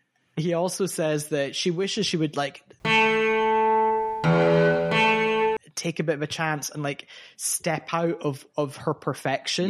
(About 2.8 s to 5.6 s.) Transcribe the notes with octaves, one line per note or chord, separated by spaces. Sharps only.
A3
E2
A3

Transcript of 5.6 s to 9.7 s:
take a bit of a chance and like step out of of her perfection.